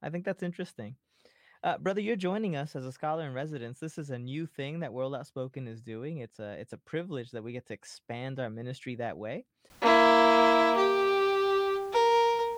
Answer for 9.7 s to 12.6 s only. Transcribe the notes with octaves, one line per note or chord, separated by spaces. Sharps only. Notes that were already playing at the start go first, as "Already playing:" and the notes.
A#3 E4
G4
A#4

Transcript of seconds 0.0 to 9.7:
I think that's interesting. Uh, brother, you're joining us as a scholar in residence. This is a new thing that World Outspoken is doing. It's a it's a privilege that we get to expand our ministry that way.